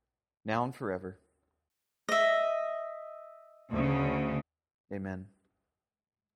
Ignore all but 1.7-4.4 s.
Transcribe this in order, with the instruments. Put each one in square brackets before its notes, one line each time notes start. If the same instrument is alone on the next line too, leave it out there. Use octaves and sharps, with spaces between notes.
[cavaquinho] D#5 E5
[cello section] D2 C#3